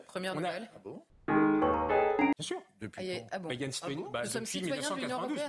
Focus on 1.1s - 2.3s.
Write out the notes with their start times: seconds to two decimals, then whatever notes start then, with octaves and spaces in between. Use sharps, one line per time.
1.28 D#3 G#3 A4
1.62 D#2 B4 C#5 C#6
1.74 A#5
1.89 G#4 A4 B4 C#5 D#5 G5
2.19 C#4 D4 A#5 C7 D7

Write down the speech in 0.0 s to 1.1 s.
Première nouvelle. Ah bon?